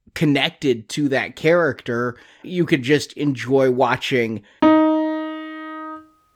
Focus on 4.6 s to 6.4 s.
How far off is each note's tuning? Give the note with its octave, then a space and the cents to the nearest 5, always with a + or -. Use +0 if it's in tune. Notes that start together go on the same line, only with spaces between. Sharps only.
D#4 +10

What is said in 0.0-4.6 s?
connected to that character, you could just enjoy watching